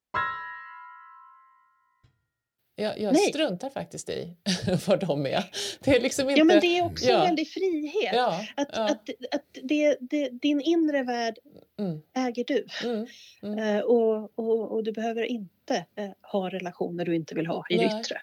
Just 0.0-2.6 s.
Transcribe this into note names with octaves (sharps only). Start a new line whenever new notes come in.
B5 C6 E6 F6 G#6 A#6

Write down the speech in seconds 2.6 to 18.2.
Jag, jag struntar faktiskt i var de är. Det är liksom inte, ja, men det är också ja. en väldig frihet. Ja, att, ja. att, att det, det, din inre värld mm. äger du. Mm, mm. Uh, och, och, och, du behöver inte uh, ha relationer du inte vill ha i nej, det yttre.